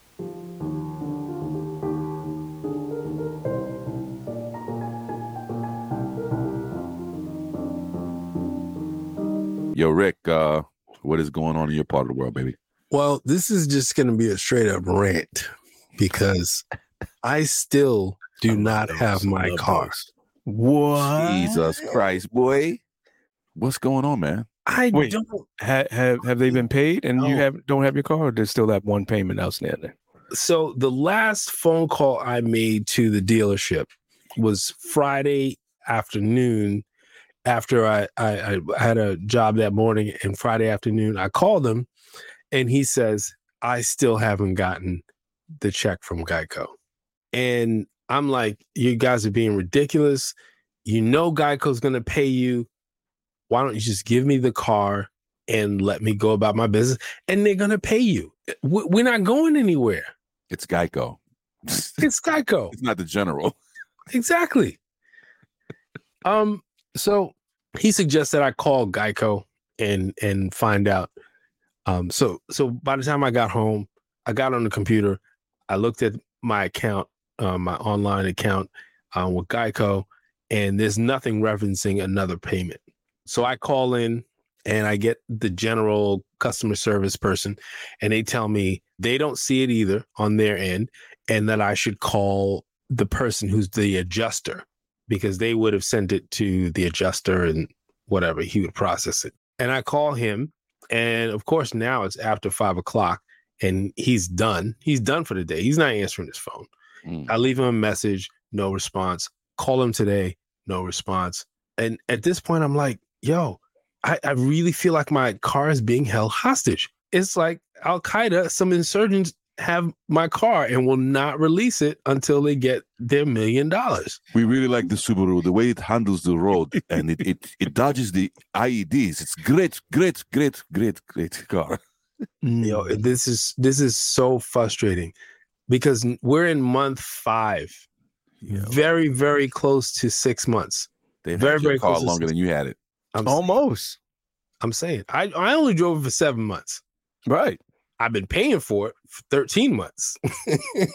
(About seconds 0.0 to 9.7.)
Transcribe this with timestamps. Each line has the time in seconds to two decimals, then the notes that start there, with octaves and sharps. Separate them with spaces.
0.19 F3 G4
0.60 D#2
1.01 D3
1.28 F4
1.41 D#2
1.55 G4
1.82 D#2 G4
2.24 D#2
2.64 D3 G#4
2.91 A#4
3.05 D#2
3.18 A#4
3.45 C2 C5
3.86 C2
4.27 A#2 D5
4.54 A#5
4.68 A#2
4.81 G#5
5.09 A#2 G#5
5.36 G5
5.49 A#2
5.63 G#5
5.91 C2 G5
6.17 A#4
6.31 C2
6.45 G4
6.72 F2 F4
6.99 F4
7.13 D#3
7.26 D#4
7.53 F2 D4
7.94 F2
8.35 F2 D4
8.76 D#3
9.17 G3 D#4
9.58 D#3